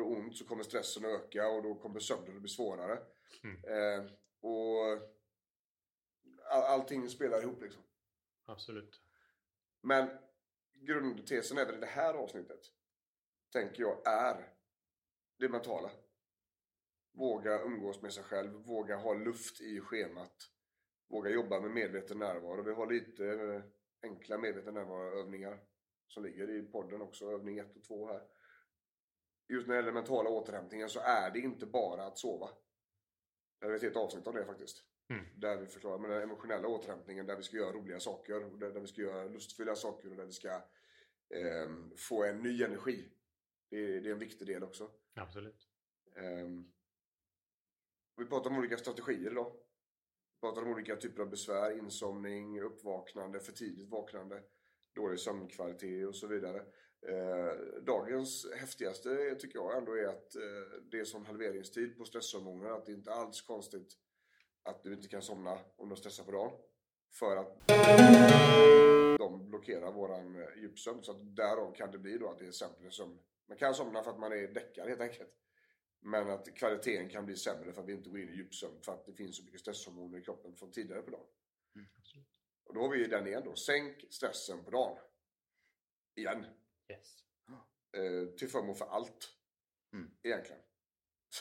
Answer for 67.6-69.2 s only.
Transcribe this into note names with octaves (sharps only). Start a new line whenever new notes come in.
G#3
G#3
B3
G#3
D3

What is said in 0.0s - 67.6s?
du ont så kommer stressen öka och då kommer sömnen att bli svårare. Mm. Eh, och all, allting spelar ihop liksom. Absolut. Men grundtesen även i det här avsnittet tänker jag är det mentala. Våga umgås med sig själv, våga ha luft i schemat. Våga jobba med medveten närvaro. Vi har lite eh, enkla medveten närvaroövningar som ligger i podden också, övning 1 och 2 här. Just när det gäller mentala återhämtningen så är det inte bara att sova. Det är ett helt avsnitt om det faktiskt. Mm. Där vi förklarar med den emotionella återhämtningen där vi ska göra roliga saker. och Där, där vi ska göra lustfyllda saker och där vi ska ehm, få en ny energi. Det är, det är en viktig del också. Absolut. Ehm, vi pratar om olika strategier idag. Vi pratar om olika typer av besvär, insomning, uppvaknande, för tidigt vaknande, dålig sömnkvalitet och så vidare. Eh, dagens häftigaste tycker jag ändå är att eh, det är som halveringstid på stresshormoner. Att det inte alls konstigt att du inte kan somna om du stressar på dagen. För att